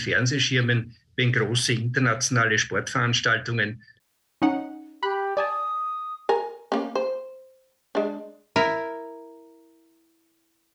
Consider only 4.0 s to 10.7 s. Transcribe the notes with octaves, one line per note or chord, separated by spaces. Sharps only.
C#4 D#4 F#5
G4 B5 F#6
D5 G#5 A5 D#6
A#4 G#5
A#3 C#4
C5
G#3 D4
E4 A#4